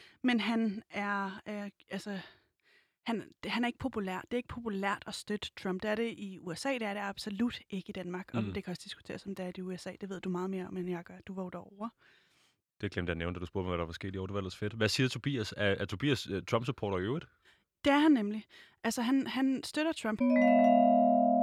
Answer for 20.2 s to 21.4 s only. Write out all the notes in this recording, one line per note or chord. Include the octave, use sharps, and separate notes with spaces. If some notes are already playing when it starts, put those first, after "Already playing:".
Already playing: B3 C#5
D#5
G#3
F5
E5
G#3
F5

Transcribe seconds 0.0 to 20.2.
men han er, øh, altså han, han er ikke populær. Det er ikke populært at støtte Trump. Det er det i USA, det er det absolut ikke i Danmark. Mm. Og det kan også diskuteres, om det er det i USA. Det ved du meget mere om, end jeg gør. Du var jo derovre. Det glemte jeg at nævne, da du spurgte mig, hvad der var sket i år. Det var ellers fedt. Hvad siger Tobias? Er, er Tobias uh, Trump-supporter i øvrigt? Det er han nemlig. Altså, han, han støtter Trump.